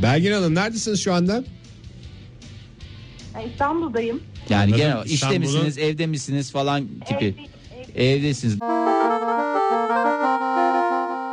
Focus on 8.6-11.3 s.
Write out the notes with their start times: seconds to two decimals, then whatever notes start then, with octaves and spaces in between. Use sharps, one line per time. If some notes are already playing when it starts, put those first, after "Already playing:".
Already playing: A#3
8.68 E4
8.86 G4 A4
9.00 A#3 A#4
9.09 A4
9.20 A#3
9.27 A4
9.31 A#4
9.37 D4
9.54 G4 A4
9.71 A#3
9.89 A#3 A#4
9.95 C5
10.03 D4 A#4
10.22 C4
10.40 C4
10.56 F4
10.73 F4
10.90 C4
11.08 C4